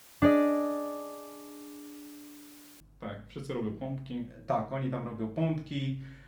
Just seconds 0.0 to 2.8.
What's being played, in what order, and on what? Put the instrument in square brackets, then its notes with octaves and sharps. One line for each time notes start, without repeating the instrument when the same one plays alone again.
[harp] D4 G#4 D5 D#5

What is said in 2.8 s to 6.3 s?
Tak, wszyscy robią pompki. Tak, oni tam robią pompki.